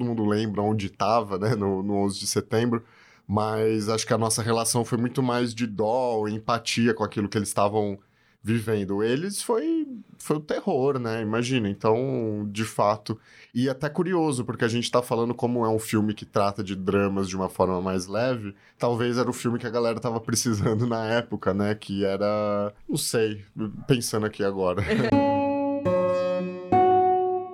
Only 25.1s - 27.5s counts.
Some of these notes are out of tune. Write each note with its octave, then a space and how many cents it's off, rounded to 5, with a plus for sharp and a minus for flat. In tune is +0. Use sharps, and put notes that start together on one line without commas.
C#4 +25
F#3 -40
F#4 -5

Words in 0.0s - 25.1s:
mundo lembra onde estava, né, no, no 11 de setembro, mas acho que a nossa relação foi muito mais de dó, empatia com aquilo que eles estavam vivendo. Eles foi, foi o terror, né, imagina, então, de fato, e até curioso, porque a gente tá falando como é um filme que trata de dramas de uma forma mais leve, talvez era o filme que a galera tava precisando na época, né, que era, não sei, pensando aqui agora.